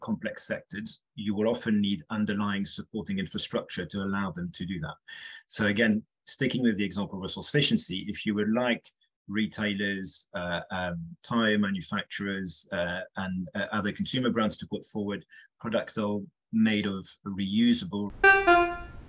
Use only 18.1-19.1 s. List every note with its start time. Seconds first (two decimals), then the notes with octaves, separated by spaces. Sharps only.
18.24 G4
18.47 F4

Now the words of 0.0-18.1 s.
complex sectors, you will often need underlying supporting infrastructure to allow them to do that. So again, sticking with the example of resource efficiency, if you would like retailers, uh, um, tire manufacturers, uh, and uh, other consumer brands to put forward products that are made of reusable,